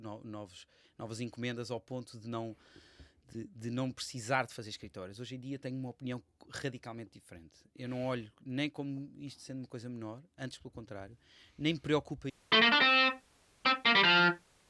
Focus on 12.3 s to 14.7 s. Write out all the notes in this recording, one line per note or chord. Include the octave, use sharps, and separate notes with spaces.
A3
A#3
D4
C4
C4
A#3
G3
F3